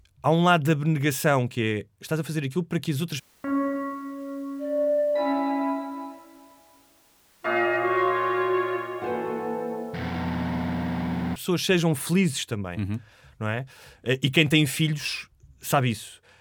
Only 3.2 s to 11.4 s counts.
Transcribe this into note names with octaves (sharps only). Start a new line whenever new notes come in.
C#4
D5
C#4 E4 B5
A#2 F4 D#5 F5
F4 F#4 C#5
E3 A#3 E4 A4 B4 C5 F#5
F2 B2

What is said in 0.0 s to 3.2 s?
Há um lado da abnegação que é estás a fazer aquilo para que as outras